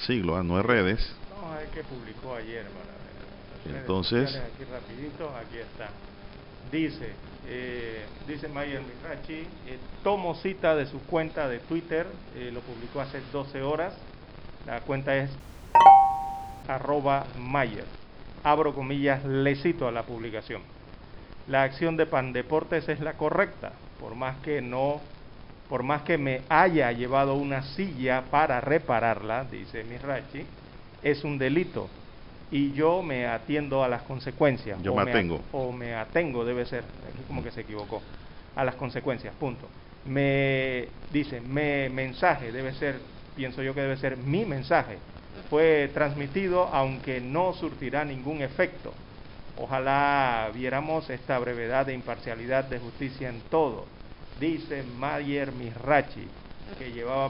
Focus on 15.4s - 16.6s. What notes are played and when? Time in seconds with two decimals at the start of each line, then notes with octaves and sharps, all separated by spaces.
15.75 A#5
15.80 C#6
15.86 G5